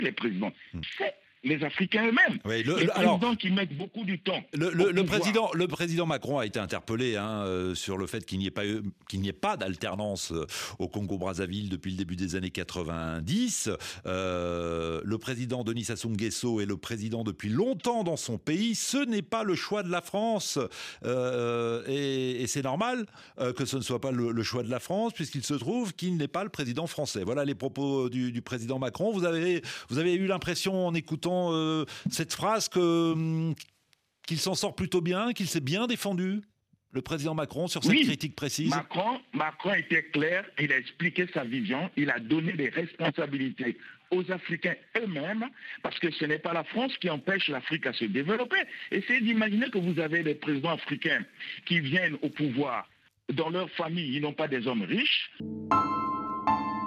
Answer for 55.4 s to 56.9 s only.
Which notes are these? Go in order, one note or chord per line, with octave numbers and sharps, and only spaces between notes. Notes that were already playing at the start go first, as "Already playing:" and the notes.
Already playing: G2 D#3 A3
C6 E6
A5 C6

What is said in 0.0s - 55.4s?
les présidents? Hmm. C'est les Africains eux-mêmes. Oui, le, les présidents qui mettent beaucoup du temps. Le, président, le président Macron a été interpellé hein, euh, sur le fait qu'il n'y ait pas, qu'il n'y ait pas d'alternance euh, au Congo-Brazzaville depuis le début des années 90. Euh, le président Denis Sassou Nguesso est le président depuis longtemps dans son pays. Ce n'est pas le choix de la France. et, c'est normal que ce ne soit pas le, choix de la France, puisqu'il se trouve qu'il n'est pas le président français. Voilà les propos du, du président Macron. Vous avez, vous avez eu l'impression en écoutant euh, cette phrase hum, qu'il s'en sort plutôt bien, qu'il s'est bien défendu le président Macron sur cette critique précise? Macron, Macron était clair, il a expliqué sa vision, il a donné des responsabilités aux Africains eux-mêmes, parce que ce n'est pas la France qui empêche l'Afrique à se développer. Essayez d'imaginer que vous avez des présidents africains qui viennent au pouvoir. Dans leur famille, ils n'ont pas des hommes riches.